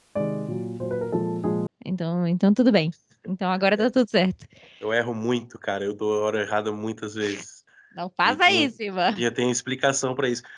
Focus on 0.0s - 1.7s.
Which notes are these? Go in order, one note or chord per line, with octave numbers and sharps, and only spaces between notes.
C3 D#3 G#3 D5
A#2 F#3
A#2 F#3 C5
B4
A#4
A#2 F3 G#3 A4
A#2 F3 G#3 G#4